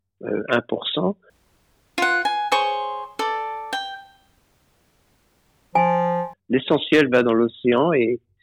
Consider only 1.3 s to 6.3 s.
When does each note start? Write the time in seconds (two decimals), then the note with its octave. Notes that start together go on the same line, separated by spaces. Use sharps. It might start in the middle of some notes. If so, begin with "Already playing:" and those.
1.98 F4 F#5
2.25 G#5
2.52 G#4 C5 C#5 C#6
3.19 A4 D5
3.73 G5
5.75 F3 G#5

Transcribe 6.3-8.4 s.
L'essentiel va dans l'océan et